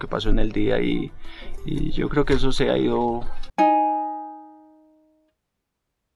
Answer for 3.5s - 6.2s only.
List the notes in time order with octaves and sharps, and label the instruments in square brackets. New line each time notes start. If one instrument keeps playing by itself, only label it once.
[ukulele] D#4 G#5